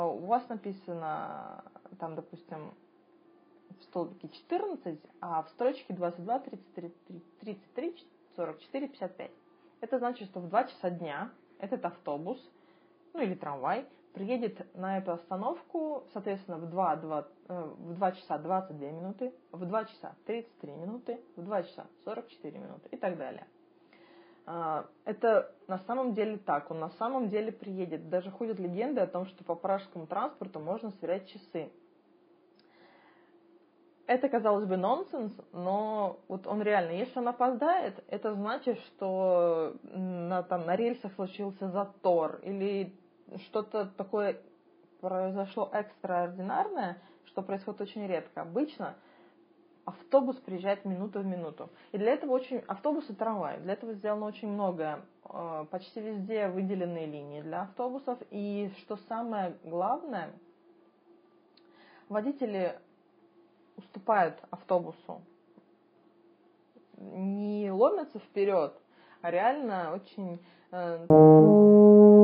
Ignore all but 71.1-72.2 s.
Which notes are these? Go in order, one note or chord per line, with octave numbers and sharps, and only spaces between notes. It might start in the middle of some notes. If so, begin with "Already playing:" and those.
Already playing: D#3
G#3